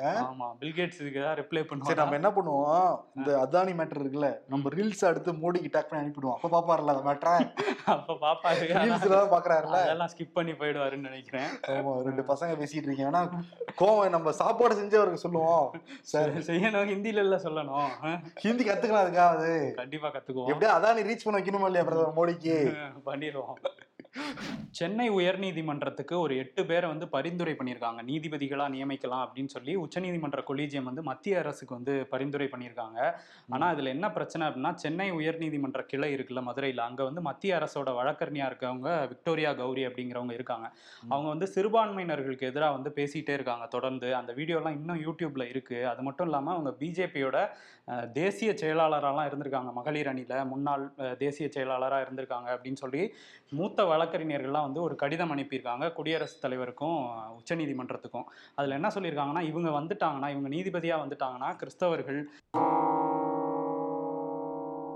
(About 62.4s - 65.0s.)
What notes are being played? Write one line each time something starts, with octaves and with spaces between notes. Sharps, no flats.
D#3 E3 C#4